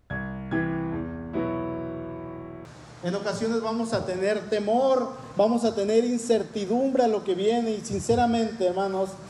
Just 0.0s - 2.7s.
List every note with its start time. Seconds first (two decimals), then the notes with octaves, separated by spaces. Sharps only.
0.10 C2 G#6
0.51 C3 E3 G#6
0.92 E2
1.33 B2 F#3 B3 E4